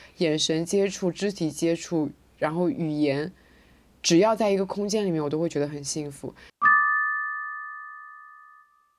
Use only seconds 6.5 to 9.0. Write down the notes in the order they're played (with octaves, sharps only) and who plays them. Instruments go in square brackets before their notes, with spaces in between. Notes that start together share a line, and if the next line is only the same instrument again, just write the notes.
[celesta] D6 D#6 A6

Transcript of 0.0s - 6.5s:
眼神接触、肢体接触，然后语言，只要在一个空间里面，我都会觉得很幸福。